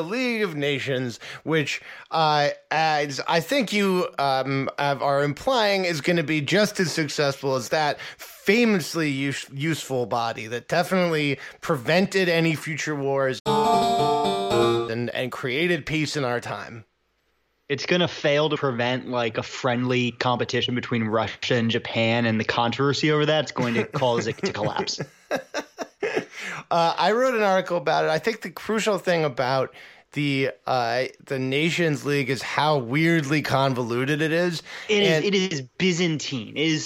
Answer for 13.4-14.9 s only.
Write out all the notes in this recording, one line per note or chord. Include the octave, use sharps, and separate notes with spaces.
D3 G#3
A#3
G3
A#3
D3
G3
A#2 G#3
A#3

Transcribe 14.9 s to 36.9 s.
and, and created peace in our time. It's going to fail to prevent like a friendly competition between Russia and Japan, and the controversy over that's going to cause it to collapse. Uh, I wrote an article about it. I think the crucial thing about the uh, the Nations League is how weirdly convoluted it is. It is. And- It is Byzantine. It is